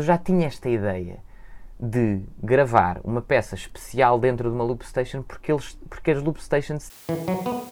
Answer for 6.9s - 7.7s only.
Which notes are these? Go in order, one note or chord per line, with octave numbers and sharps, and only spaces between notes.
E3
F#3
B3